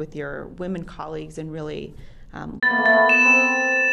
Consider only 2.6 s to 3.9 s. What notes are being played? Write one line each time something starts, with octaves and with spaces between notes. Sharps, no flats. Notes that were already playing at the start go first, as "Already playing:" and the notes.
B3 A6
A#3
A3
A#3 A6
B3
E7
C4